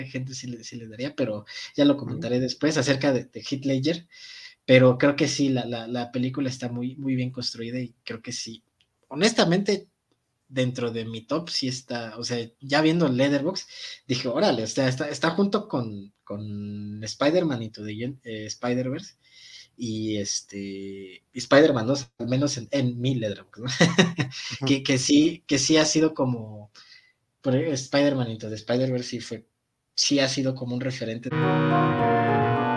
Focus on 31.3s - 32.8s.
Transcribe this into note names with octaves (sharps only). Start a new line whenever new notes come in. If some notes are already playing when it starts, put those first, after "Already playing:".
Already playing: B2 D#3 A#4
F#3
F4
B2
A#2 D3 A#3
G#4
B2
D4